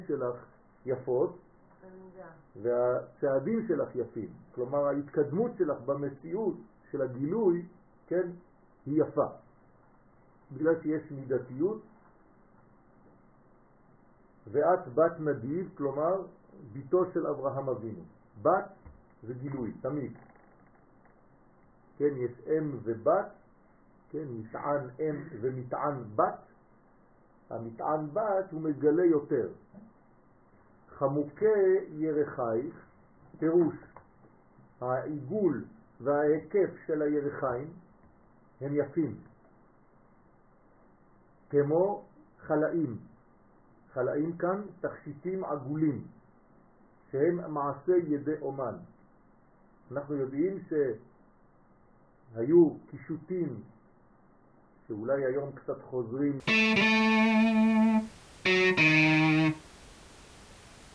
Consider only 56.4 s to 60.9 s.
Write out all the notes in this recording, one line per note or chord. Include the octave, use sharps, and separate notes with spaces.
A3
G3
A3
F#3
D#3